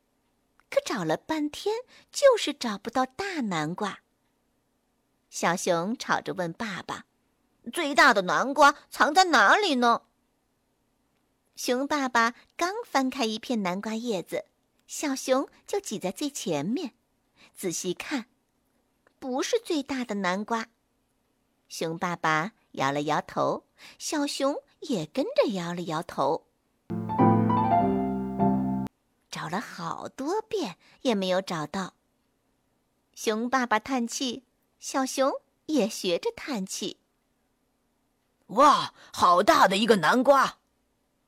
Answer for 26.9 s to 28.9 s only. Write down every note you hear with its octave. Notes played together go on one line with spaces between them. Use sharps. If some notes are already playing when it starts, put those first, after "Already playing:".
Already playing: A2 F3
A5
A2 F3 B3 G5 B5
B5
A5
G5
F5 A5
C2 C3 G3
C2 C3 G3 F5 A5